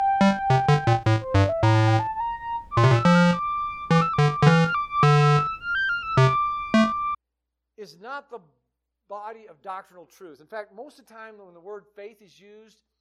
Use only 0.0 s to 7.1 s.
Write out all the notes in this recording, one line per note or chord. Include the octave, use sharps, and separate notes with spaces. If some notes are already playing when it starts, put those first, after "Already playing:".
Already playing: G5
G3
C3
D3
A#2
A2
C5
G2 D5
E5
A2 A#5
A5
G5
A5
A5
A#5
A#5
D6
A#2 C6
C3
A#2
E6
F3
F6
D6
E3 D6
E6
D3 D6
D3
E3 F6
F6
D6
D6
D3 E6
F6
G6
F6
E6
C3 D6
A3